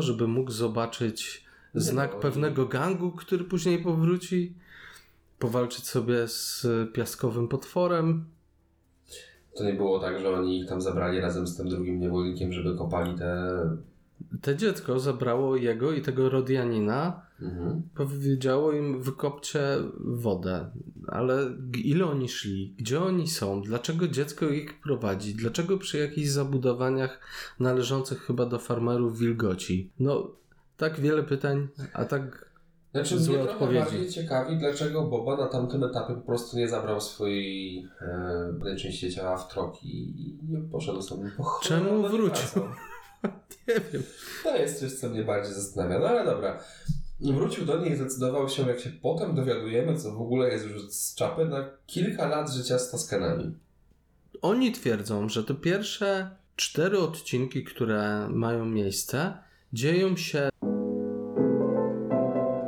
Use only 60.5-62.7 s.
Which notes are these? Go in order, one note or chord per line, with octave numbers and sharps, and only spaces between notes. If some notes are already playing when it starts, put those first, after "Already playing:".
G#2 G#3 B3
C2 C3 E3 A3 G#4 B4
C5
B4
A4 C5
C2 B2 B3 C5 E5
C5 E5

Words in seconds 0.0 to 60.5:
żeby mógł zobaczyć Nie znak no, pewnego gangu, który później powróci, powalczyć sobie z piaskowym potworem. To nie było tak, że oni ich tam zabrali razem z tym drugim niewolnikiem, żeby kopali te... Te dziecko zabrało jego i tego Rodianina, Mhm. powiedziało im wykopcie wodę. Ale ile oni szli? Gdzie oni są? Dlaczego dziecko ich prowadzi? Dlaczego przy jakichś zabudowaniach należących chyba do farmerów wilgoci? No, tak wiele pytań, a tak Znaczy, złe mnie odpowiedzi. bardziej ciekawi, dlaczego Boba na tamtym etapie po prostu nie zabrał swojej e, części ciała w troki i nie poszedł sobie po Czemu wrócił? Nie wiem. To jest coś, co mnie bardziej zastanawia. No ale dobra. Wrócił do niej i zdecydował się, jak się potem dowiadujemy, co w ogóle jest już z czapy, na kilka lat życia z Toskanami. Oni twierdzą, że te pierwsze cztery odcinki, które mają miejsce, dzieją się